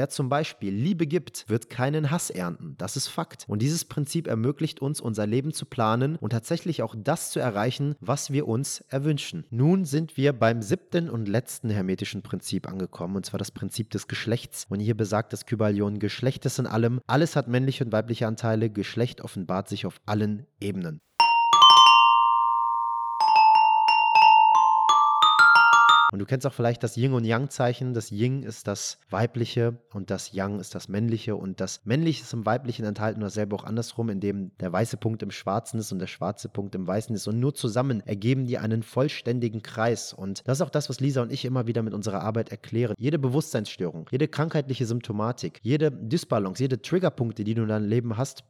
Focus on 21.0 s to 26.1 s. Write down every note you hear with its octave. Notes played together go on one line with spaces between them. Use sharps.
A#5
D6
C6
A#5
C6
A#5
A5
A#5
A5
A#5
A#5
A5
A#5
C6
D6
D#6
F6
A#5
D6
D#6